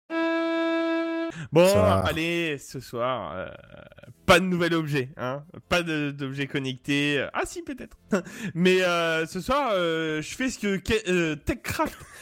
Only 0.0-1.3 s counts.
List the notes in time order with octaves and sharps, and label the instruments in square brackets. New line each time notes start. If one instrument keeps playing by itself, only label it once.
[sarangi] E4